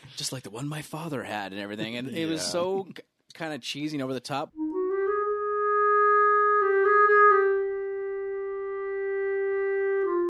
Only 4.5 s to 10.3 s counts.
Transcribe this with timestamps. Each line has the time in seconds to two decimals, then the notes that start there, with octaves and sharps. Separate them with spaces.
4.56 D#4
4.73 F#4
4.90 G4
5.07 G#4
5.24 G#4
6.62 G4
6.85 G#4
7.08 G#4
7.31 G4
10.05 F4